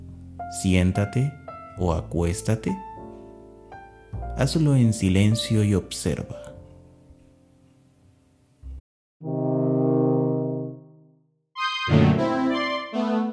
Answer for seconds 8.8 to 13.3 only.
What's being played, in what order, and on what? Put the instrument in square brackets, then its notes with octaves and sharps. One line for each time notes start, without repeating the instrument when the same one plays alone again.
[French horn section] C3 D#3
[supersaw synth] C6 D#6 G6
F#2 A#2 D3 D#3 F#3 A3
C4 E4
D5 C6
A3 B3